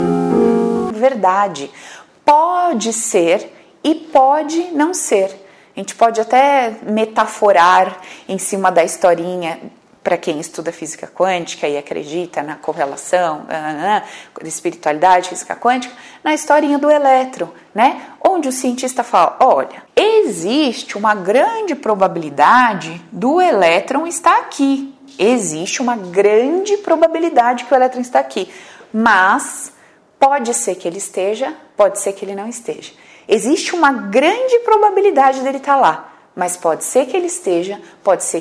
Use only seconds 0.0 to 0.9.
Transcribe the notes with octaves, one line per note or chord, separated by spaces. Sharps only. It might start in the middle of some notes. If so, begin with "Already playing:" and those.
Already playing: F3 C4 F4 G#4
F#3 A#3 F4 G#4
F#4